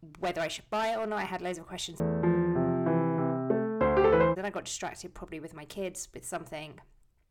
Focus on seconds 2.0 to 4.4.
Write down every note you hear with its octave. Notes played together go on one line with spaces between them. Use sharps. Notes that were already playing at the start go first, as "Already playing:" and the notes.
Already playing: E2 A3
F3
C3
E3
C3
A3
D2 C5
G4
A4
E3 B4
C5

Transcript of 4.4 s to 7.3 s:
Then I got distracted, probably with my kids, with something